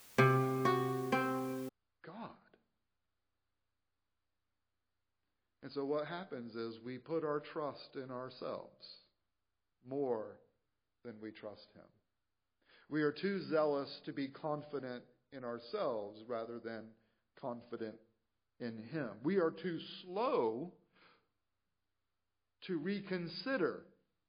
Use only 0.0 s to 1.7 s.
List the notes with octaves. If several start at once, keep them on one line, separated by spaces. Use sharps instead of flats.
C3
F#4
C4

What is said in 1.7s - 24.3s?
God. And so what happens is we put our trust in ourselves more than we trust Him. We are too zealous to be confident in ourselves rather than confident in Him. We are too slow to reconsider